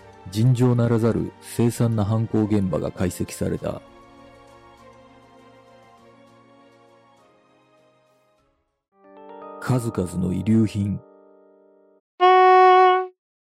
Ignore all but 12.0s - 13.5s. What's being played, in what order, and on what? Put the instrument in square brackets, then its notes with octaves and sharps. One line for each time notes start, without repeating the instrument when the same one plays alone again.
[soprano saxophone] F#4